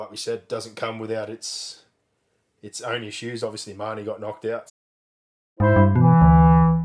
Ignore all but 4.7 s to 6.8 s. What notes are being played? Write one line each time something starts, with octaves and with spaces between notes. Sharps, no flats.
G#2 E4 C5
G2
B2 E3
D2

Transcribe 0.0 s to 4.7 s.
like we said, doesn't come without its its own issues. Obviously, Marnie got knocked out,